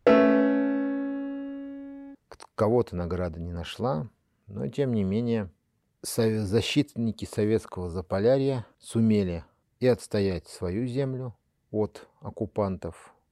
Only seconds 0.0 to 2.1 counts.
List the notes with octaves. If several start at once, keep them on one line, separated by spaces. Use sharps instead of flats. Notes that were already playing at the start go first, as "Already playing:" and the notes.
A3 C#4 B4